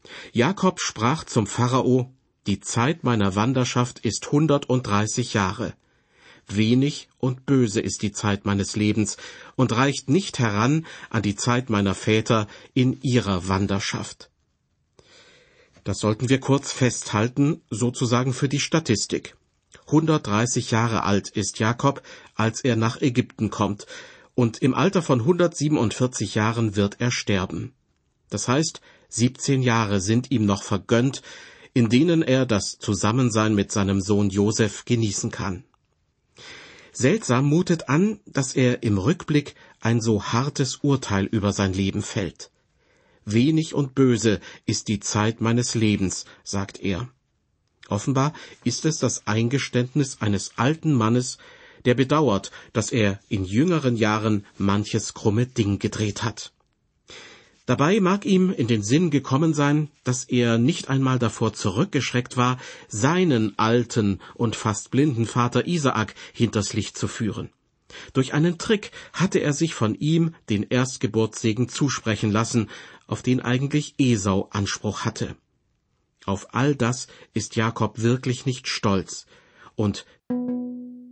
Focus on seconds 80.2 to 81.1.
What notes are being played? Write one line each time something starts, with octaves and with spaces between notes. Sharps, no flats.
B3
B3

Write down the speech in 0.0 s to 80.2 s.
Jakob sprach zum Pharao, die Zeit meiner Wanderschaft ist hundertunddreißig Jahre. Wenig und böse ist die Zeit meines Lebens und reicht nicht heran an die Zeit meiner Väter in ihrer Wanderschaft. Das sollten wir kurz festhalten, sozusagen für die Statistik. 130 Jahre alt ist Jakob, als er nach Ägypten kommt, und im Alter von 147 Jahren wird er sterben. Das heißt, 17 Jahre sind ihm noch vergönnt, in denen er das Zusammensein mit seinem Sohn Josef genießen kann. Seltsam mutet an, dass er im Rückblick ein so hartes Urteil über sein Leben fällt. Wenig und böse ist die Zeit meines Lebens, sagt er. Offenbar ist es das Eingeständnis eines alten Mannes, der bedauert, dass er in jüngeren Jahren manches krumme Ding gedreht hat. Dabei mag ihm in den Sinn gekommen sein, dass er nicht einmal davor zurückgeschreckt war, seinen alten und fast blinden Vater Isaak hinters Licht zu führen. Durch einen Trick hatte er sich von ihm den Erstgeburtssegen zusprechen lassen, auf den eigentlich Esau Anspruch hatte. Auf all das ist Jakob wirklich nicht stolz, und